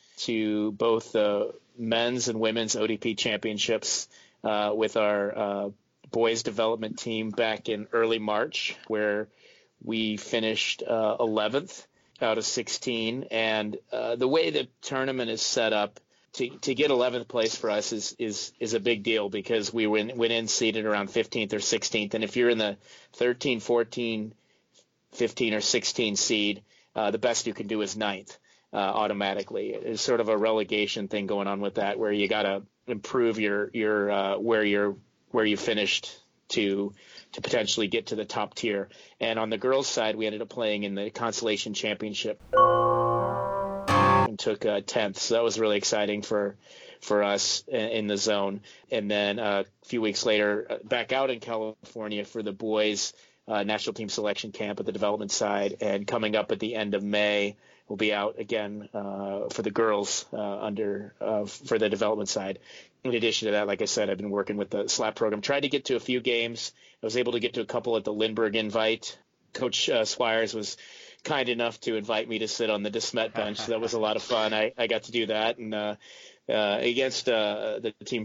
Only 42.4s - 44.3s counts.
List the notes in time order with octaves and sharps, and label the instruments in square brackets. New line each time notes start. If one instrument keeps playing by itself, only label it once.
[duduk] A#2 [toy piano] C5 C#6
[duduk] G3
[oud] G2 C3 F3 [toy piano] D4 D#6 [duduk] C#5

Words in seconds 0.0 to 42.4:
to both the men's and women's ODP championships with our boys development team back in early March, where we finished uh, 11th out of 16. And uh, the way the tournament is set up, to, to get 11th place for us is is is a big deal because we went, went in seeded around 15th or 16th. And if you're in the 13, 14, 15 or 16 seed, uh, the best you can do is ninth uh, automatically. There's sort of a relegation thing going on with that, where you got to improve your your uh, where you're where you finished to to potentially get to the top tier. And on the girls' side, we ended up playing in the consolation championship